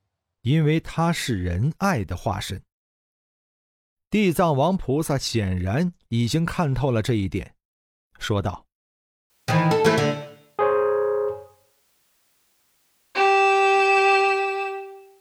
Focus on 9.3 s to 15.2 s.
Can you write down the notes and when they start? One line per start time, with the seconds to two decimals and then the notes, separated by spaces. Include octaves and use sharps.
9.48 D#3 E3
9.71 A4
9.85 E3 A3
9.98 D3
10.59 G#4 C5 C#5
13.15 G4 E7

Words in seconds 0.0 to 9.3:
因为他是仁爱的化身。地藏王菩萨显然已经看透了这一点，说道